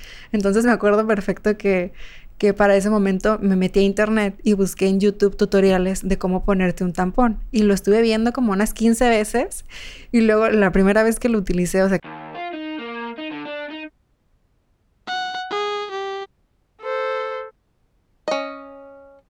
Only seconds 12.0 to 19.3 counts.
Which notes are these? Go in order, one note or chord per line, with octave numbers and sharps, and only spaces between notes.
D#2
F4
D#4
A#3
D#4
D3
D4
D#4
F#5
G#4
G4
A4 C5
C#4 D#5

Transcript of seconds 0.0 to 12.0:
Entonces me acuerdo perfecto que que para ese momento me metí a internet y busqué en YouTube tutoriales de cómo ponerte un tampón. Y lo estuve viendo como unas 15 veces. Y luego la primera vez que lo utilicé, o sea,